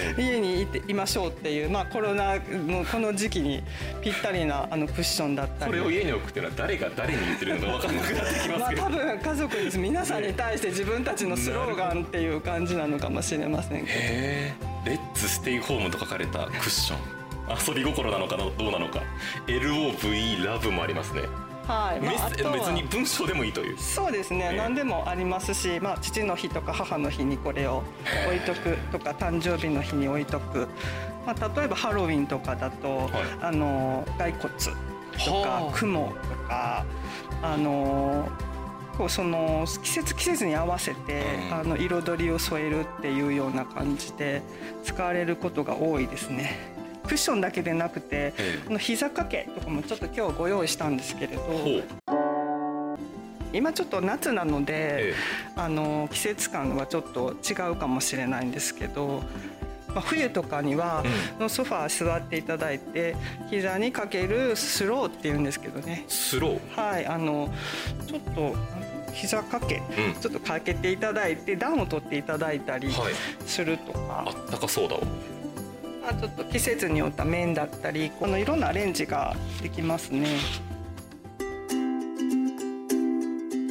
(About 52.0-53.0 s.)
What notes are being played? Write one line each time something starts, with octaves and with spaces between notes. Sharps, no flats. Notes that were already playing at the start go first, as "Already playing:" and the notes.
D3 C#4 F#4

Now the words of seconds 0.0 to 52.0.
家にいていましょうっていう、まあ、コロナのこの時期にぴったりなあのクッションだったりこれを家に置くっていうのは誰が誰に言ってるのか分かんなくなってきまますあけど。多分家族です皆さんに対して自分たちのスローガンっていう感じなのかもしれませんけどへえ。レッツステイホームと書かれたクッション。遊び心なのかなどうなのか。LOVE ラブもありますね。はい、まメあ、あとは。ッセ別に文章でもいいという。そうですね、ええ。何でもありますし、まあ、父の日とか母の日にこれを置いとくとか誕生日の日に置いとく、まあ、例えばハロウィンとかだと、あの骸骨とはあ。か雲とかあのこうその季節季節に合わせて、うん。あの彩りを添えるっていうような感じで使われることが多いですね。クッションだけでなくて、えあの膝掛けとかもちょっと今日ご用意したんですけれど。